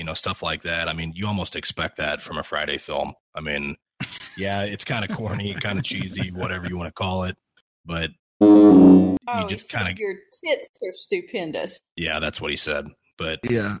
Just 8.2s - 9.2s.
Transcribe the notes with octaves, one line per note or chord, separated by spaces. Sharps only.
G#2
G#2
F#2